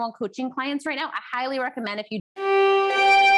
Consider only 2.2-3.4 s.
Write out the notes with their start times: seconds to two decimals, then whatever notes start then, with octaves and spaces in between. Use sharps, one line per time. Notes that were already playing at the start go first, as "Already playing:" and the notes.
2.39 G4
2.93 G5